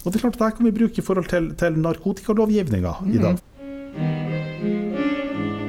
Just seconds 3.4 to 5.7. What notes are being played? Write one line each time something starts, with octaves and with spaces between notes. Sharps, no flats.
C#4
D#3 G3 B3
D#3 C5
F3 G#3
C#4 D4
G#2 E3 D4